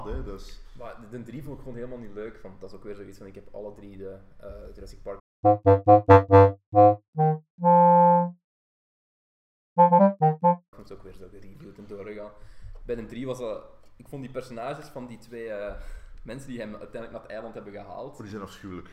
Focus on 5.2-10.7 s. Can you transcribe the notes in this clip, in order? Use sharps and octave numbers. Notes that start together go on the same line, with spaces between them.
G#2
G2
G#2
G2
G2
G#2
D#3
F3
F3
F3
G3
D#3
F3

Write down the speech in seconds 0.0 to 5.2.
Hè? Dat is, Maar de, de drie vond ik gewoon helemaal niet leuk. Van, dat is ook weer zoiets van, ik heb alle drie de eh, Jurassic Park